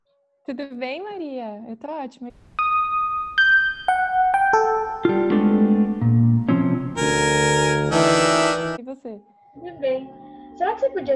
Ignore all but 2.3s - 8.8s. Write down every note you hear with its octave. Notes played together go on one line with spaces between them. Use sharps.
D#6
G6
F#5
G5
A4
G3 F4
G#3 A3 B3 C4 D4 A4
A#2
C3 F3 C4 C#4
D2 A#4 G#5
D#3 E3 D4 E5